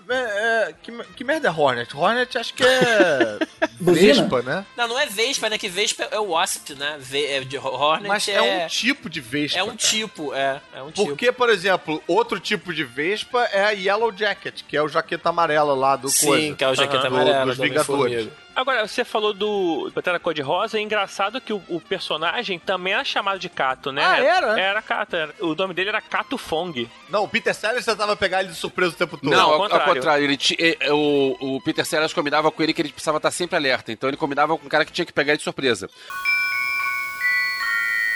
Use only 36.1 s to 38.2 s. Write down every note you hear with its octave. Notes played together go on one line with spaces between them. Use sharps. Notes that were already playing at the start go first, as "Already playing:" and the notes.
Already playing: C#6 F#6
D7
C#7
C#6 F#6 D7
B6
C#6 F6 A#6